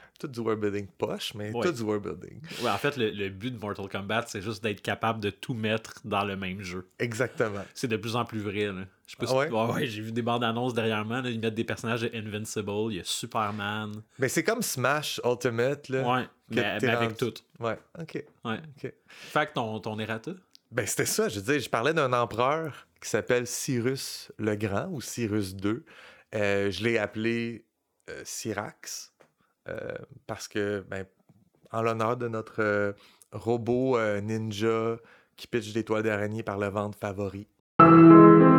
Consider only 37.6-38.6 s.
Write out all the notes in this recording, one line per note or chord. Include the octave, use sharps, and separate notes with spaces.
E3 E6
G#3
C4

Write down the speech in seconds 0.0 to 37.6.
Tout du world building poche, mais Ouais. tout du world building. Ouais, en fait, le, le but de Mortal Kombat, c'est juste d'être capable de tout mettre dans le même jeu. Exactement. C'est de plus en plus vrai. Là. Je sais pas Ah si- ouais? j'ai vu des bandes annonces derrière moi. là, ils mettent des personnages de Invincible. Il y a Superman. Mais c'est comme Smash Ultimate. Là, Ouais, mais, avec tout. Ouais, ok. Ouais. Fait que ton, ton errata? Ben, c'était ça. Je veux dire, je parlais d'un empereur qui s'appelle Cyrus le Grand ou Cyrus II. Euh, je l'ai appelé euh, Syrax euh, parce que, ben, en l'honneur de notre euh, robot ninja qui pitche des toiles d'araignée par le ventre favori.